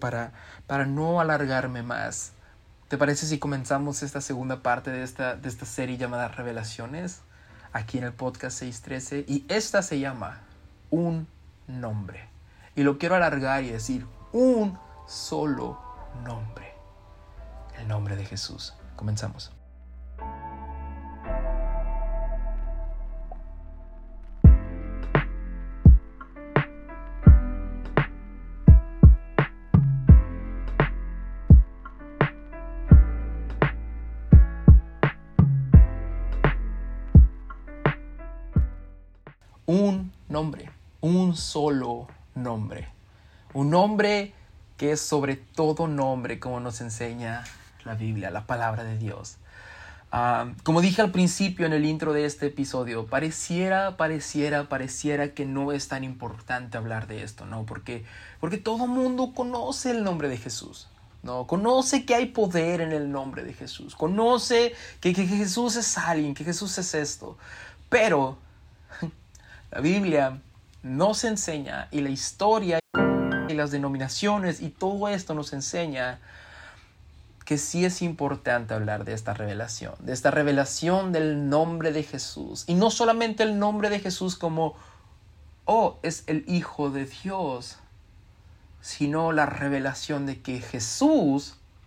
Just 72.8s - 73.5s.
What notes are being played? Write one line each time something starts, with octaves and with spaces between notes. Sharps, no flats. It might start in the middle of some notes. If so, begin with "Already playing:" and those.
F2 C3 D#3 G3 F6
G6